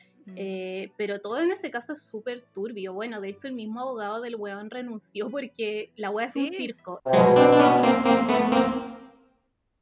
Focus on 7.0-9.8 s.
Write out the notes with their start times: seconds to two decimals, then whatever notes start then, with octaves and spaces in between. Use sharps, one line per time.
7.04 C3
7.13 B2 F#3 G#3
7.36 C4 D4
7.52 D4
7.59 B3 C#4
7.83 A#3 C4
8.06 A#3 C4
8.29 A3 B3
8.52 A#3 C4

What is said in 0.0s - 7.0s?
Mm. Eh, pero todo en ese caso es súper turbio. Bueno, de hecho el mismo abogado del weón renunció porque la wea es un circo,